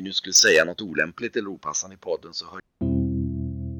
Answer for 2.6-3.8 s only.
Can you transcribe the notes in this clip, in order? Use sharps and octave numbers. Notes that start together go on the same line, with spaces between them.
E2 B2 G3 C4 E4